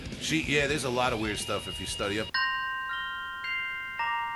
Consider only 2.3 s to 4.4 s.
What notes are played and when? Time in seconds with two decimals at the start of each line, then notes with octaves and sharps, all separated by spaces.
2.34 C6 G6 A#6 F7
2.89 F6 A#6 G7
3.44 G6 C7 F7
3.98 A#5 D6 A#6 F7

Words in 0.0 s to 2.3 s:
She yeah, there's a lot of weird stuff if you study up.